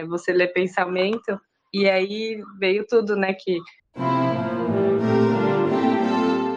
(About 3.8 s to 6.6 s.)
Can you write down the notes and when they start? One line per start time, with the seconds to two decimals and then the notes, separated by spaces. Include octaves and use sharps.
3.97 C3 F3 C4 E4
4.31 A2 F3 A#3
4.65 A2 E3 G3
4.99 A#2 A3 C4 G4 A#4
5.32 D3 G3 D4 F4
5.67 A#2 A3 C4 E4 G4
6.01 G3 C4 F4 A4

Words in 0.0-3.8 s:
você lê pensamento, e aí veio tudo, né, que